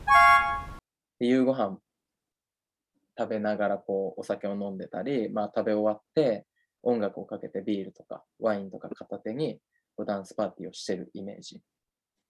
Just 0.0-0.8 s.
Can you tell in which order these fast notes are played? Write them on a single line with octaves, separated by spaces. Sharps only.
G#5 C#6 F5